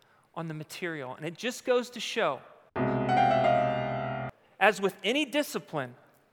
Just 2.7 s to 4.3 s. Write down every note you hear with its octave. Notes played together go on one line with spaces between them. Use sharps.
C2 B2 G#3
F#5
F5 G5
E5 F#5
D#5 F5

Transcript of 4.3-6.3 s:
as with any discipline,